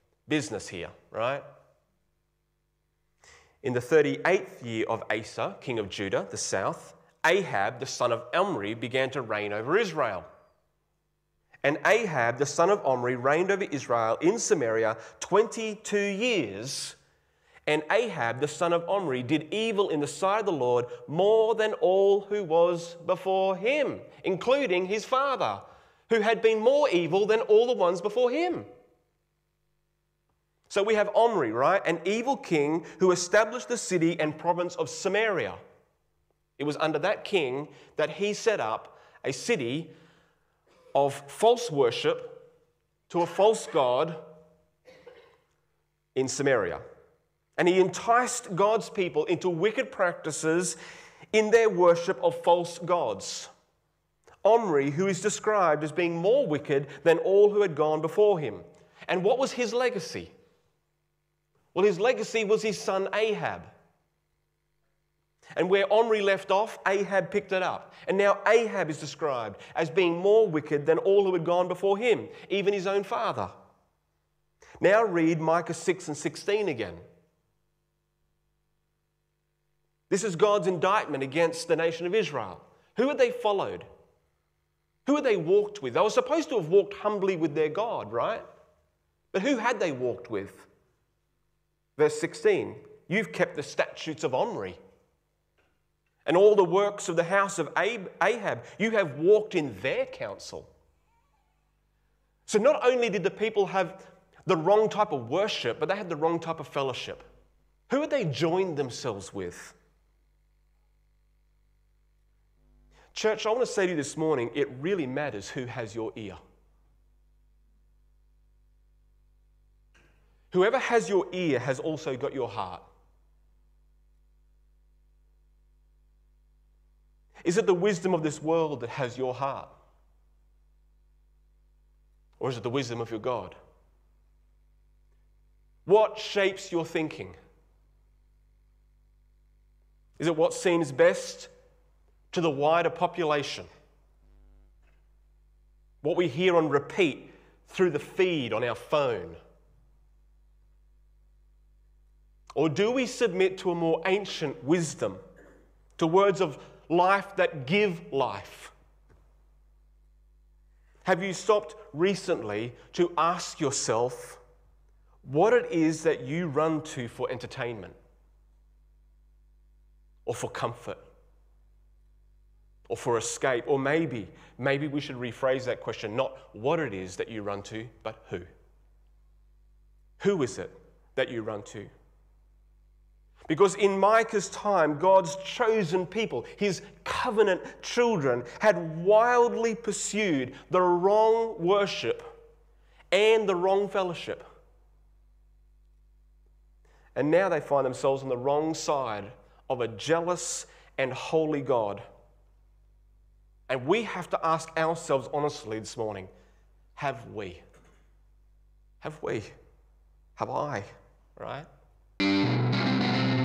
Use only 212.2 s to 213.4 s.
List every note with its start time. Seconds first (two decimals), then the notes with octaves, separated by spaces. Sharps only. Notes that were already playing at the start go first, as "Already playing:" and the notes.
Already playing: G3 D4
212.43 B2
212.72 G3 C#4
212.86 C4
213.00 B2 B3
213.14 C4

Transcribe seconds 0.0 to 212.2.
business here, right? In the 38th year of Asa, king of Judah, the south, Ahab, the son of Omri, began to reign over Israel. And Ahab, the son of Omri, reigned over Israel in Samaria 22 years. And Ahab, the son of Omri, did evil in the sight of the Lord more than all who was before him, including his father, who had been more evil than all the ones before him. So we have Omri, right? An evil king who established the city and province of Samaria. It was under that king that he set up a city of false worship to a false god in Samaria. And he enticed God's people into wicked practices in their worship of false gods. Omri, who is described as being more wicked than all who had gone before him. And what was his legacy? Well, his legacy was his son Ahab. And where Omri left off, Ahab picked it up. And now Ahab is described as being more wicked than all who had gone before him, even his own father. Now read Micah 6 and 16 again. This is God's indictment against the nation of Israel. Who had they followed? Who had they walked with? They were supposed to have walked humbly with their God, right? But who had they walked with? Verse 16 You've kept the statutes of Omri and all the works of the house of Ahab. You have walked in their counsel. So not only did the people have the wrong type of worship, but they had the wrong type of fellowship. Who had they joined themselves with? Church, I want to say to you this morning it really matters who has your ear. Whoever has your ear has also got your heart. Is it the wisdom of this world that has your heart? Or is it the wisdom of your God? What shapes your thinking? Is it what seems best to the wider population? What we hear on repeat through the feed on our phone? Or do we submit to a more ancient wisdom, to words of life that give life? Have you stopped recently to ask yourself what it is that you run to for entertainment or for comfort or for escape? Or maybe, maybe we should rephrase that question not what it is that you run to, but who. Who is it that you run to? Because in Micah's time, God's chosen people, his covenant children, had wildly pursued the wrong worship and the wrong fellowship. And now they find themselves on the wrong side of a jealous and holy God. And we have to ask ourselves honestly this morning have we? Have we? Have I? Right?